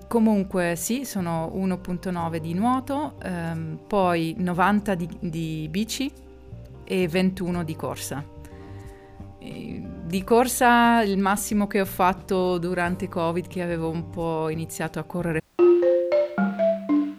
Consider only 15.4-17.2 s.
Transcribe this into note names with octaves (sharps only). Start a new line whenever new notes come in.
F4
C5
D5
G3
E5
D4